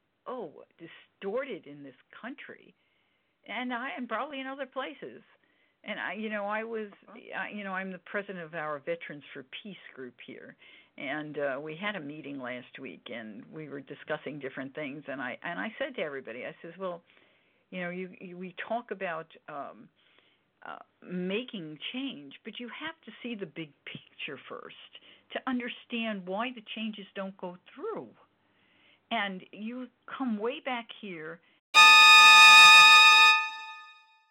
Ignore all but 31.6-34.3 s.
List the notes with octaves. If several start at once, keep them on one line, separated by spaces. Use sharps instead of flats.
A5 D#6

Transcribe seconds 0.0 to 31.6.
oh distorted in this country, and I and probably in other places, and I, you know, I was, I, you know, I'm the president of our Veterans for Peace group here, and uh, we had a meeting last week, and we were discussing different things, and I and I said to everybody, I says, well, you know, you, you we talk about um, uh, making change, but you have to see the big picture first to understand why the changes don't go through, and you come way back here